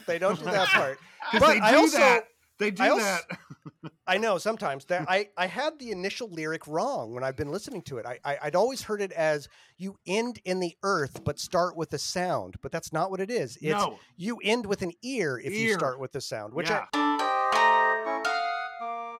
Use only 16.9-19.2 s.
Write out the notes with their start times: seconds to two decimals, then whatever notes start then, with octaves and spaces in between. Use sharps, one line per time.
16.93 D4 A4 B5
17.19 G4 C5 D#5 G5
17.52 A3 A#5
18.06 C#4 E4 C#6
18.25 F5 F#5 D#6
18.81 A#3 D6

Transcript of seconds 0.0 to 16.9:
They don't do that part. But they do I also, that. They do I also- that. I know sometimes that I, I had the initial lyric wrong when I've been listening to it. I, I I'd always heard it as you end in the earth but start with a sound, but that's not what it is. It's no. you end with an ear if you start with the sound, which Yeah.